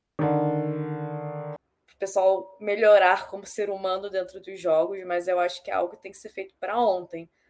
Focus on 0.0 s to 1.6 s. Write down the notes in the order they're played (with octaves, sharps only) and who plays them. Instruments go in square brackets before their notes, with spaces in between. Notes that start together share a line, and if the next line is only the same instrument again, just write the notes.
[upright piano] D3 D#3